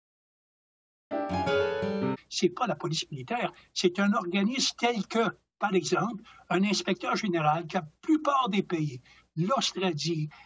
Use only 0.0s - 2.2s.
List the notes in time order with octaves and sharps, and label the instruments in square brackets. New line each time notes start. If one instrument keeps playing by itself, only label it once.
[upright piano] D4 E4 G4
[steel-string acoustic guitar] F#2 F4 G#5
[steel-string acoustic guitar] G#4 B4 C#5 [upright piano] F6
[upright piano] A4
[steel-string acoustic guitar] G3
[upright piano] C3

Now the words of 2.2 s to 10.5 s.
c'est pas la police militaire, c'est un organisme tel que par exemple, un inspecteur général qui la plupart des pays, l'Australie,